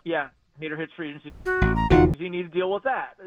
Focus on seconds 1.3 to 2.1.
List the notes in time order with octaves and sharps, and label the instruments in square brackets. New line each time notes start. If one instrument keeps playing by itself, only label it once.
[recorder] F#4
[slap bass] A1
[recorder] A#5
[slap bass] F1 E2 D3 [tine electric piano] D#4 F4 F#4 [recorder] F#5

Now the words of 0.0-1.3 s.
Yeah, Hater hits free agency.